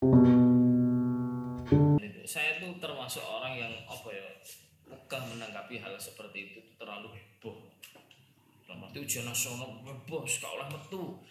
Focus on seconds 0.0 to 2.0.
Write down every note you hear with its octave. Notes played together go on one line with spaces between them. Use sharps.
C3
B2
D3